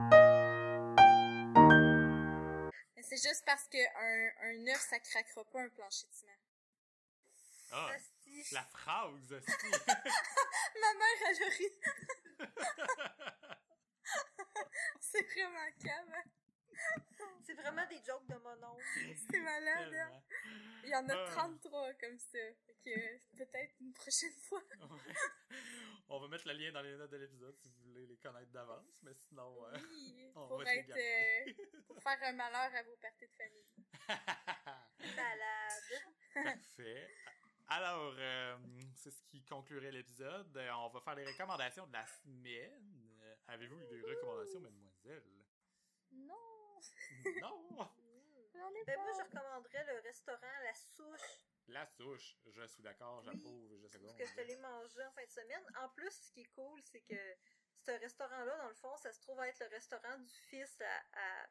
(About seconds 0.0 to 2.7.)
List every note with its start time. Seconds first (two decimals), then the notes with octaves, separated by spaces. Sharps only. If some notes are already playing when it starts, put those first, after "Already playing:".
Already playing: A#2
0.12 D#5
0.98 G5
1.55 D#2 D#3 A#3 A#5
1.70 G6